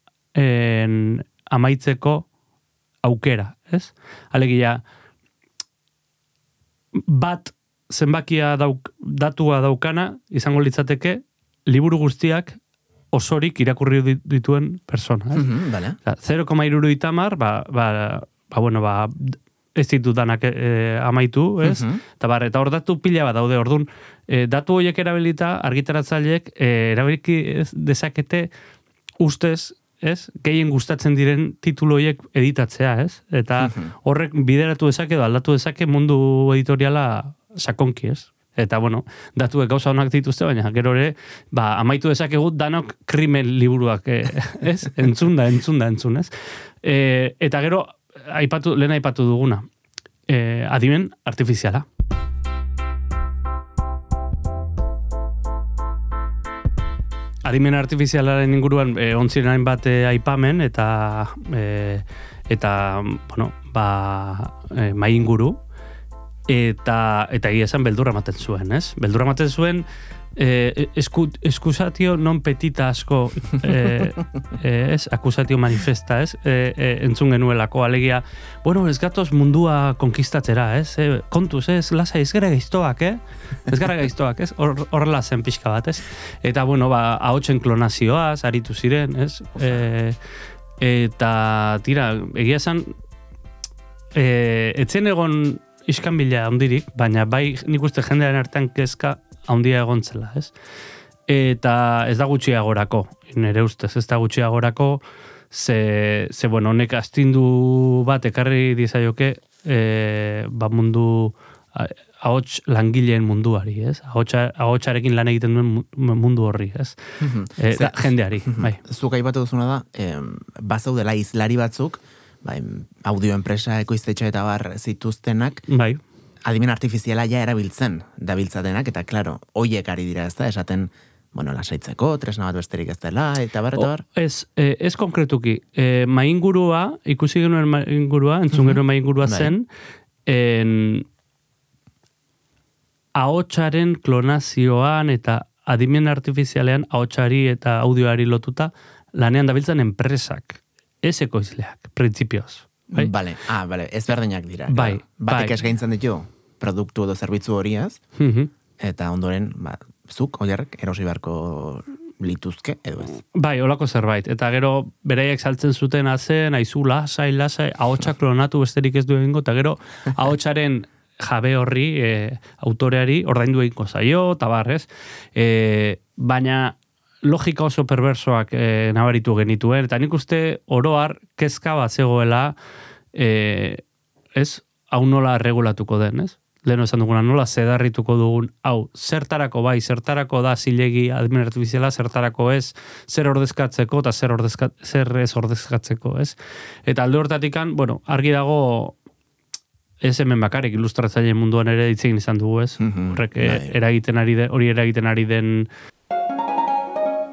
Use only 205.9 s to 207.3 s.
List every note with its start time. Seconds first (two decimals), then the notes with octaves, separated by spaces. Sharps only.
206.10 F#4 F5
206.29 C#4
206.38 A#5
206.48 B4 G#5
206.58 A#5
206.68 C#4 G#5
206.87 F#4
206.96 D#5
207.05 C#4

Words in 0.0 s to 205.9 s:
en, amaitzeko aukera, ez? Alegia, bat zenbakia dauk, datua daukana, izango litzateke, liburu guztiak osorik irakurri dit- dituen persona. Ez? Mhm, Vale. Osea, 0,3 itamar, ba, ba, ba, bueno, ba, ez ditut danak eh, amaitu, ez? Mhm. Eta bar, eta hor datu pila bat daude, ordun eh, datu horiek erabilita, argitaratzaileek eh, erabiliki ez, dezakete ustez, ez? Gehien gustatzen diren titulu horiek editatzea, ez? Eta horrek bideratu dezake, edo aldatu dezake mundu editoriala sakonki, ez? Eta, bueno, datuek gauza honak dituzte, baina gero ere, ba, amaitu dezakegu danok krimen liburuak, eh, ez? Entzun da, entzun da, entzun, ez? E, eta gero, aipatu, lehen aipatu duguna, e, adimen artifiziala. Adimen artifizialaren inguruan e, ontziren hainbat e, aipamen eta e, eta bueno, ba, e, mai inguru eta eta egia esan beldurra ematen zuen, ez? Beldurra ematen zuen eh, esku, eskusatio non petita asko eh, eh, ez, akusatio manifesta, ez? Eh, eh, entzun genuelako, alegia, bueno, ez gatoz mundua konkistatzera, ez? Eh, kontuz, ez? Lasa, ez gara gaiztoak, eh? Ez gara gaiztoak, ez? Hor- Horrela zen pixka bat, ez? Eta, bueno, ba, ahotsen klonazioaz, aritu ziren, ez? Eh, eta, tira, egia esan, e, etzen egon iskanbila handirik, baina bai nik uste jendearen artean kezka handia egon zela, ez? Eta ez da gutxiagorako, nire ustez, ez da gutxiagorako, ze, ze bueno, honek astindu bat ekarri dizaioke e, ba mundu ahots langileen munduari, ez? Ahotsa, ahotsarekin lan egiten duen mu- mundu horri, ez? E, da, jendeari, bai. Zuk aipatu duzuna da, em, bazaudela izlari batzuk, bai, audio enpresa, ekoiztetxa eta bar zituztenak, Bai, adimen artifiziala ja erabiltzen dabiltzatenak, eta klaro, hoiek ari dira ez da, esaten, bueno, lasaitzeko, tresna bat besterik ez dela, eta bar, eta bar. O, ez, eh, ez konkretuki. E, maingurua, ikusi genuen maingurua, entzun genuen maingurua Bai. zen, en, ahotsaren klonazioan eta adimen artifizialean ahotsari eta audioari lotuta lanean dabiltzan enpresak, ez ekoizleak, printzipioz. Bai? Bale, ah, bale, ez berdinak dira. Bai, claro. Bai. eskaintzen ditu, produktu edo zerbitzu horiaz, Mhm. eta ondoren, ba, zuk, oiarrek, erosi beharko lituzke, edo ez. Bai, olako zerbait. Eta gero, beraiek saltzen zuten azen, aizu lasai, lasai, ahotsa klonatu besterik ez du egingo, eta gero, ahotsaren jabe horri, e, autoreari, ordaindu egingo zaio, eta barrez. E, baina, logika oso perversoak e, nabaritu genituen, eta nik uste oroar kezka bat zegoela, e, ez, hau nola regulatuko den, ez? Lehen esan duguna, nola zedarrituko dugun, hau, zertarako bai, zertarako da zilegi admin artifiziala, zertarako ez, zer ordezkatzeko eta zer, ordezka, zer ez ordezkatzeko, ez? Eta alde hortatikan, bueno, argi dago, ez hemen bakarrik ilustratzaileen munduan ere hitz egin izan dugu, ez? Mhm, Horrek bai. eragiten ari den, hori eragiten ari den